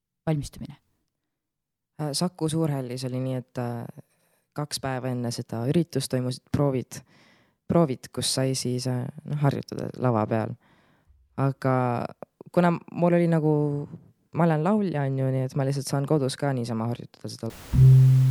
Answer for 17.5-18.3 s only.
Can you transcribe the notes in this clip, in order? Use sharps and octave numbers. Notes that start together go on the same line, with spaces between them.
C3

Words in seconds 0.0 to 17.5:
valmistumine? Äh, Saku Suurhallis oli nii, et äh, kaks päeva enne seda üritust toimusid proovid, proovid, kus sai siis äh, noh, harjutada lava peal. aga kuna mul oli nagu, ma olen laulja, on ju, nii et ma lihtsalt saan kodus ka niisama harjutada seda